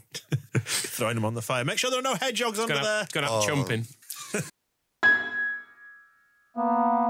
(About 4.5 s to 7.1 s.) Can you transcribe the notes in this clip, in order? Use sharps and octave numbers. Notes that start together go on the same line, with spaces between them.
G#6
A#3 B3